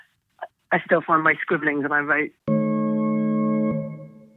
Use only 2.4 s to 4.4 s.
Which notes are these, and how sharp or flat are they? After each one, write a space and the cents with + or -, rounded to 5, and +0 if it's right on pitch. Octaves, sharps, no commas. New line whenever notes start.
D#3 -15 A3 -20 C#5 -30